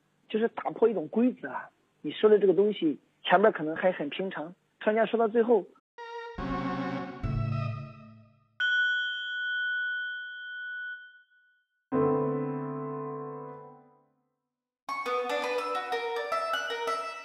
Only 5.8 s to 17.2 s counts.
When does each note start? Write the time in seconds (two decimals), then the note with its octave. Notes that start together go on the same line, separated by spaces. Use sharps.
5.98 A#4
6.38 C3 F#3 A#3 C#4
7.23 A2 C#3 E5
7.52 D#5 E5
8.60 F#6 G7
11.92 D3 A3 B3 C4
14.89 C#6
15.06 B3
15.29 D4
15.44 B4
15.58 E6
15.75 F#4
15.92 A#4
16.16 D5
16.32 E5
16.53 F#6
16.70 A#4
16.87 E5